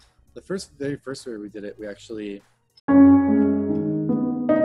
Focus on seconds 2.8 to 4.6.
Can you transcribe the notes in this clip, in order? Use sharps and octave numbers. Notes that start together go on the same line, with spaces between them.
F#2 C#4 C#5
G#3
D#3
B3
D#4